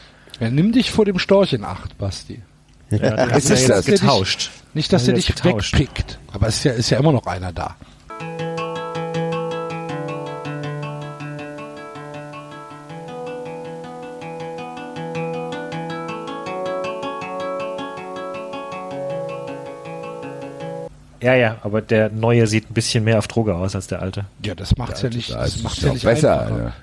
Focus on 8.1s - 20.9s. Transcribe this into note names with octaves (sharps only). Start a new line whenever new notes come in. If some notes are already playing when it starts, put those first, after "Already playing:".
Already playing: A3 E4
E3
E3
A3
E4
E3
E3
A3
E4
E3
D3
A3
E4
D3
D3
A3
E4
D3
D3
A3
E4
D3
D3
A3
E4
D3
E3
B3
D4
E3
E3
B3
D4
E3
E3
B3
D4
E3
E3
B3
D4
E3
E4
A3
C#4
F#3
E4
A3
C#4
F#3
E4
A3
C#4
F#3
E4
A3
C#4
F#3
C#3
E3
A3
C#3
C#3
E3
A3
C#3
C#3
E3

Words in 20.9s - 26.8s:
Ja, ja, aber der neue sieht ein bisschen mehr auf Droge aus als der alte. Ja, das macht's ja, nicht, da das ist macht's es ja doch nicht besser, einfacher.